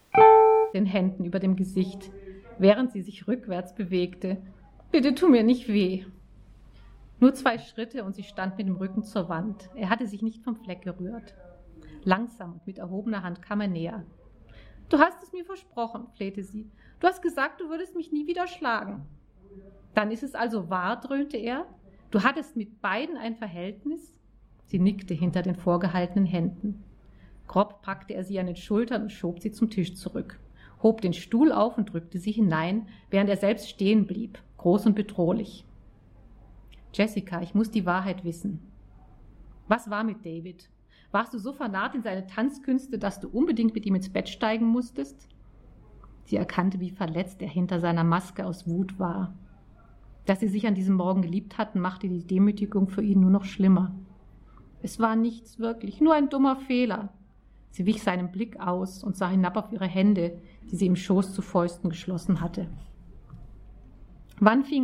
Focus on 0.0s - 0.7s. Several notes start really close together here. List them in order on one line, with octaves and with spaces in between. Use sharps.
G5 A4 A5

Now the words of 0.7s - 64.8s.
den Händen über dem Gesicht, während sie sich rückwärts bewegte. Bitte tu mir nicht weh. Nur zwei Schritte und sie stand mit dem Rücken zur Wand. Er hatte sich nicht vom Fleck gerührt. Langsam und mit erhobener Hand kam er näher. Du hast es mir versprochen, flehte sie. Du hast gesagt, du würdest mich nie wieder schlagen. Dann ist es also wahr, dröhnte er. Du hattest mit beiden ein Verhältnis? Sie nickte hinter den vorgehaltenen Händen. Grob packte er sie an den Schultern und schob sie zum Tisch zurück, hob den Stuhl auf und drückte sie hinein, während er selbst stehen blieb, groß und bedrohlich. Jessica, ich muss die Wahrheit wissen. Was war mit David? Warst du so vernarrt in seine Tanzkünste, dass du unbedingt mit ihm ins Bett steigen musstest? Sie erkannte, wie verletzt er hinter seiner Maske aus Wut war. Dass sie sich an diesem Morgen geliebt hatten, machte die Demütigung für ihn nur noch schlimmer. Es war nichts wirklich, nur ein dummer Fehler. Sie wich seinem Blick aus und sah hinab auf ihre Hände, die sie im Schoß zu Fäusten geschlossen hatte. Wann fing